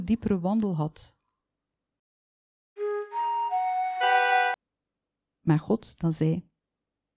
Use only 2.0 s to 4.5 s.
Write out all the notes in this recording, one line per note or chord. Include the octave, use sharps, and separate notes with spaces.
G#4
A#5
F#5
G4 B4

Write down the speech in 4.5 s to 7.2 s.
Maar God dan zij.